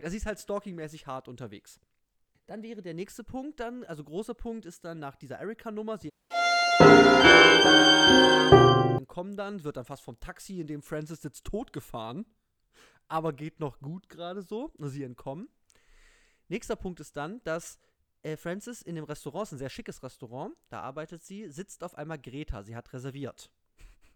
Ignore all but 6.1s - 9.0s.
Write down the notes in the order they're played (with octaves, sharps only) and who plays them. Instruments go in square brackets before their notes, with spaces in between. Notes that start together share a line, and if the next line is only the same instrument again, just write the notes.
[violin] F5
[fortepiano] A#1 [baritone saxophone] C3
[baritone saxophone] E3 [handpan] D4 F4 G4 [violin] G6
[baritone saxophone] D#3 [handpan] D#4 C#5 F#5
[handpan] C4 F#4
[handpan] B2 D3 F4 [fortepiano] G4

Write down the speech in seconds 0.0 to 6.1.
Also sie ist halt stalkingmäßig hart unterwegs. Dann wäre der nächste Punkt dann, also großer Punkt ist dann nach dieser Erika-Nummer, sie